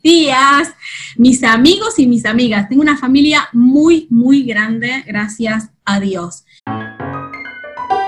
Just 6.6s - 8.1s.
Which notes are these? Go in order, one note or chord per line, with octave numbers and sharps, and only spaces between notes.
A2
G#6
F#1
D#6
C7
F#6
D5
B5
G4